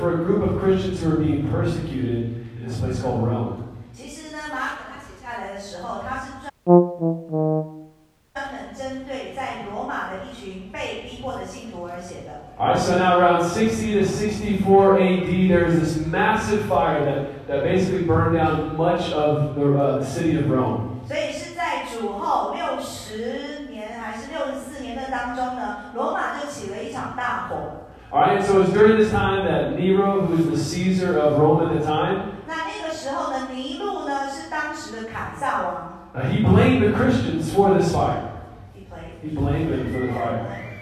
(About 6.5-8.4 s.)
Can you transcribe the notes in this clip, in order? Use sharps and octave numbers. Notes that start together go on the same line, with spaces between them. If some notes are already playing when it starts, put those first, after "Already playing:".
F3
E3
D#3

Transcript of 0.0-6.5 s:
for a group of Christians who are being persecuted in this place called Rome.